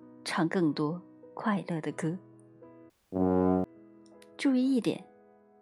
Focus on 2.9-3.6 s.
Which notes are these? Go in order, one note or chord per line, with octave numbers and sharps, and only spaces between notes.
F#2